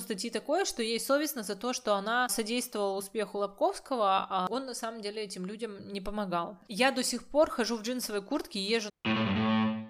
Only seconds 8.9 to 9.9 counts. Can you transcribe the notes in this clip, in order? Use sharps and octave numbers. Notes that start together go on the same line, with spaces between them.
A2
A2
G2
A2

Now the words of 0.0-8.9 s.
статьи такой, что ей совестно за то, что она содействовала успеху Лобковского, а он на самом деле этим людям не помогал. Я до сих пор хожу в джинсовой куртке и езжу